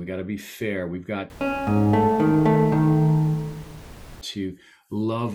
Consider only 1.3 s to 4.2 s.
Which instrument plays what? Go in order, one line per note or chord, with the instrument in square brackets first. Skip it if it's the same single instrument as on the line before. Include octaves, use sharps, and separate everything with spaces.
[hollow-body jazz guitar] C#4
G#2
A3
D#3
A3
D#3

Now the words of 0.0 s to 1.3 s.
We got to be fair. We've got